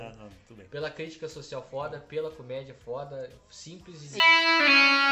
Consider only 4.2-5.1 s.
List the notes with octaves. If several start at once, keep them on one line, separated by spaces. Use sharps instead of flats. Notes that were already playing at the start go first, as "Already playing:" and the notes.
Already playing: E4
D4
C#4